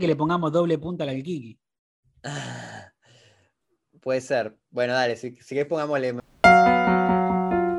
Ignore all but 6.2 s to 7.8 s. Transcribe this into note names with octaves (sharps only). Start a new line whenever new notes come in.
F#3 F5
B3
F#3
F#3
F#3
F4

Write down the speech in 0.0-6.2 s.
que le pongamos doble punto a la del Kiki. Puede ser. Bueno, dale, si, si querés pongámosle